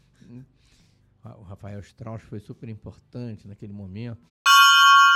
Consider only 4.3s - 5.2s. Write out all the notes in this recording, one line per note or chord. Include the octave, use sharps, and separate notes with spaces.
C#6 F6 G6 F#7